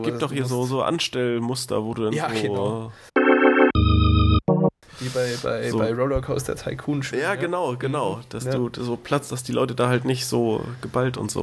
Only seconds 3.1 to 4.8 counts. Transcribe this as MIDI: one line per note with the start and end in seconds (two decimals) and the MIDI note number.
3.16 3.70 60
3.16 3.70 62
3.16 3.70 66
3.16 3.70 69
3.16 3.70 72
3.75 4.38 39
3.75 4.38 44
3.75 4.38 87
4.48 4.68 51
4.48 4.68 54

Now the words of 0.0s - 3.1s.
Gibt doch hier so, so Anstellmuster, wo du dann ja, so... Genau